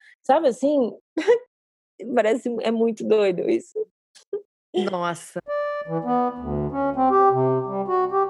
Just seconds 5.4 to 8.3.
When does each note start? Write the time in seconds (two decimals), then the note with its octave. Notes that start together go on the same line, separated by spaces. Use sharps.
5.48 D5
5.87 E3
6.04 B3
6.38 D2
6.72 C#4
6.96 C4
7.11 G4
7.32 C3
7.66 G3
7.88 F#4
8.11 G4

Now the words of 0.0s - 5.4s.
Sabe assim? Parece, é muito doido isso. Nossa.